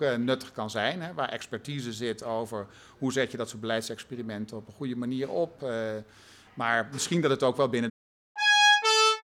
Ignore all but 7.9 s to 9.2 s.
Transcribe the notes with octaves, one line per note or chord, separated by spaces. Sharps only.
G#5
A4